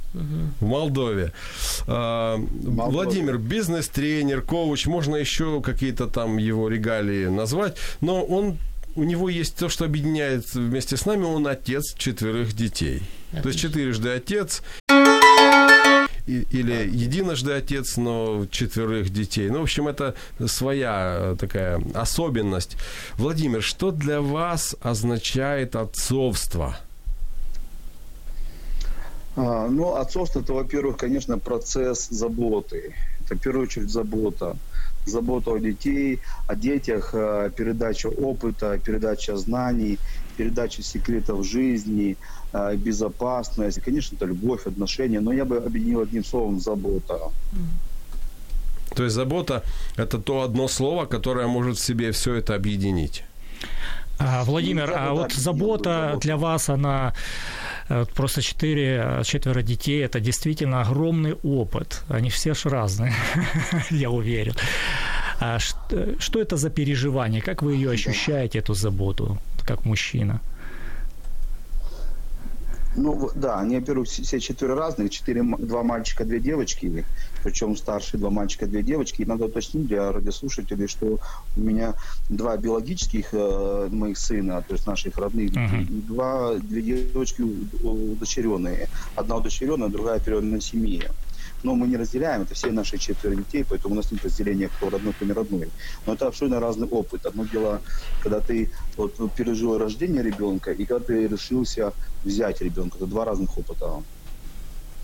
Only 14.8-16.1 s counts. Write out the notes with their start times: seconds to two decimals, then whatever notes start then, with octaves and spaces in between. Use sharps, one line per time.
14.89 C#4
15.05 A4
15.22 A4 B5
15.37 C#4 A5
15.52 C#4
15.68 A4 A5
15.84 C#4